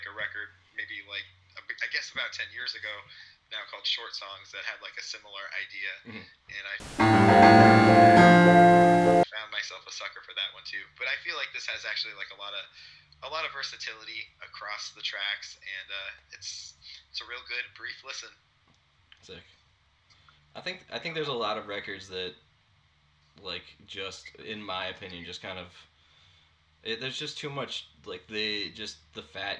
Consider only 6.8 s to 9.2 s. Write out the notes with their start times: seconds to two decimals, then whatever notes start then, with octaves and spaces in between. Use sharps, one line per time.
6.99 A2 D4
7.14 G2
7.28 A2 F4 A4 C5 F5
7.42 A2
7.58 A#2 D4
7.87 F4 A4 C5 F5
8.16 F3 D4
8.45 F4 A4 C5 F5
8.74 D4
9.04 F4 A4 C5 F5